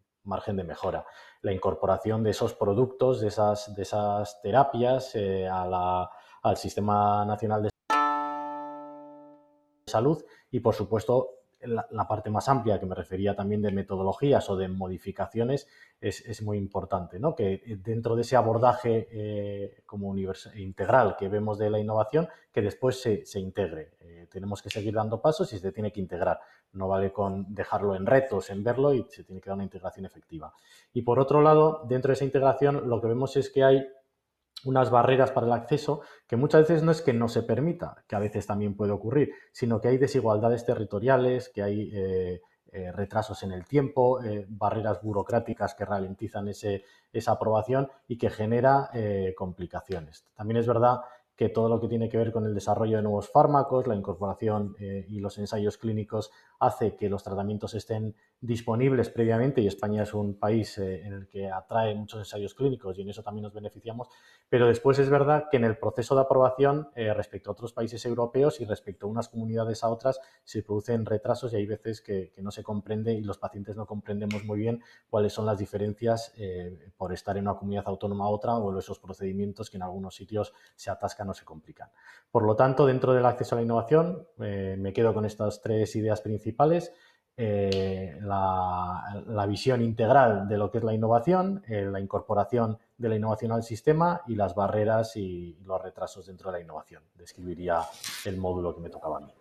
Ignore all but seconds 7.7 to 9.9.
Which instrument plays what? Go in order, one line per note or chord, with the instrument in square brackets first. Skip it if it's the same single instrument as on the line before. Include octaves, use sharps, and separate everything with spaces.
[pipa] D3 A4